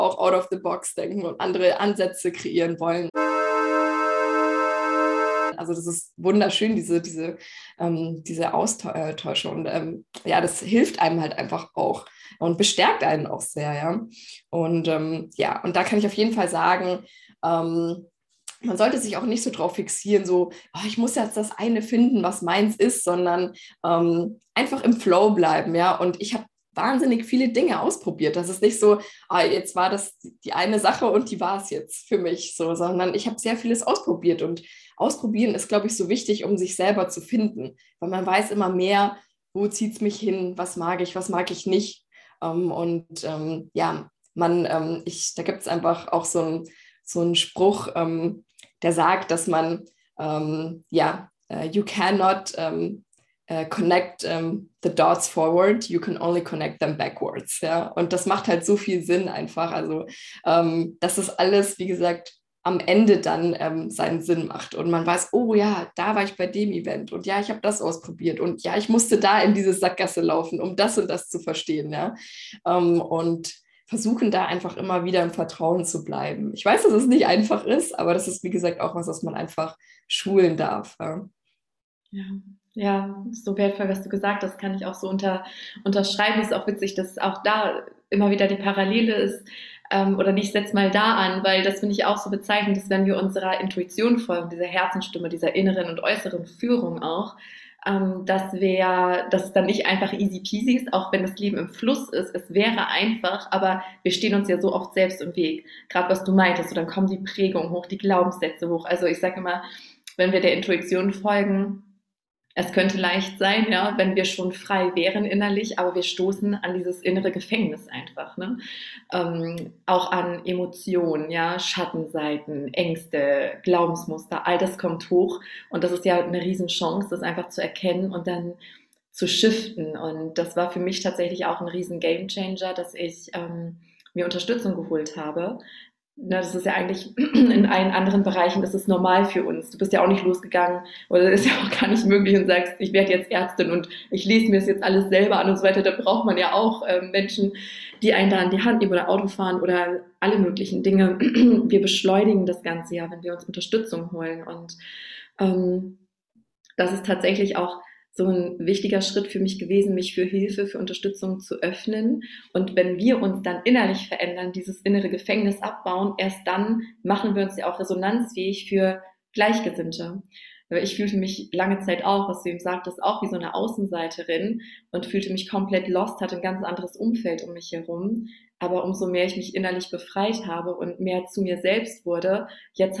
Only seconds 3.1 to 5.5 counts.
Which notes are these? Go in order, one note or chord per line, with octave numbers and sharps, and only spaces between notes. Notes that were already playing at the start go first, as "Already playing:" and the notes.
D#4 A4 C5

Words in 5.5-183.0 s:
Also das ist wunderschön, diese, diese, ähm, diese Austausche. Und ähm, ja, das hilft einem halt einfach auch und bestärkt einen auch sehr, ja. Und ähm, ja, und da kann ich auf jeden Fall sagen, ähm, man sollte sich auch nicht so drauf fixieren, so, oh, ich muss jetzt das eine finden, was meins ist, sondern ähm, einfach im Flow bleiben, ja. Und ich habe wahnsinnig viele Dinge ausprobiert. Das ist nicht so, ah, jetzt war das die eine Sache und die war es jetzt für mich so, sondern ich habe sehr vieles ausprobiert und ausprobieren ist, glaube ich, so wichtig, um sich selber zu finden, weil man weiß immer mehr, wo zieht es mich hin, was mag ich, was mag ich nicht. Ähm, und ähm, ja, man, ähm, ich, da gibt es einfach auch so ein so ein Spruch, ähm, der sagt, dass man, ähm, ja, uh, you cannot um, uh, connect um, the dots forward, you can only connect them backwards. Ja? Und das macht halt so viel Sinn einfach. Also, ähm, das alles, wie gesagt, am Ende dann ähm, seinen Sinn macht und man weiß, oh ja, da war ich bei dem Event und ja, ich habe das ausprobiert und ja, ich musste da in diese Sackgasse laufen, um das und das zu verstehen, ja. Ähm, und versuchen da einfach immer wieder im Vertrauen zu bleiben. Ich weiß, dass es nicht einfach ist, aber das ist, wie gesagt, auch was, was man einfach schulen darf. Ja. ja. Ja, so wertvoll, was du gesagt hast, kann ich auch so unter, unterschreiben. Ist auch witzig, dass auch da immer wieder die Parallele ist. Ähm, oder nicht, setz mal da an, weil das finde ich auch so bezeichnend, dass wenn wir unserer Intuition folgen, dieser Herzenstimme, dieser inneren und äußeren Führung auch, ähm, dass wir, dass es dann nicht einfach easy peasy ist, auch wenn das Leben im Fluss ist. Es wäre einfach, aber wir stehen uns ja so oft selbst im Weg. Gerade was du meintest, so dann kommen die Prägungen hoch, die Glaubenssätze hoch. Also ich sage immer, wenn wir der Intuition folgen, es könnte leicht sein, ja, wenn wir schon frei wären innerlich, aber wir stoßen an dieses innere Gefängnis einfach. Ne? Ähm, auch an Emotionen, ja, Schattenseiten, Ängste, Glaubensmuster, all das kommt hoch. Und das ist ja eine Riesenchance, das einfach zu erkennen und dann zu shiften. Und das war für mich tatsächlich auch ein riesen Gamechanger, dass ich ähm, mir Unterstützung geholt habe, na, das ist ja eigentlich in allen anderen Bereichen, ist normal für uns. Du bist ja auch nicht losgegangen oder ist ja auch gar nicht möglich und sagst, ich werde jetzt Ärztin und ich lese mir das jetzt alles selber an und so weiter. Da braucht man ja auch äh, Menschen, die einen da an die Hand nehmen oder Auto fahren oder alle möglichen Dinge. Wir beschleunigen das Ganze ja, wenn wir uns Unterstützung holen und ähm, das ist tatsächlich auch so ein wichtiger Schritt für mich gewesen, mich für Hilfe, für Unterstützung zu öffnen. Und wenn wir uns dann innerlich verändern, dieses innere Gefängnis abbauen, erst dann machen wir uns ja auch resonanzfähig für Gleichgesinnte. Aber ich fühlte mich lange Zeit auch, was du ihm sagtest, auch wie so eine Außenseiterin und fühlte mich komplett lost, hatte ein ganz anderes Umfeld um mich herum. Aber umso mehr ich mich innerlich befreit habe und mehr zu mir selbst wurde, jetzt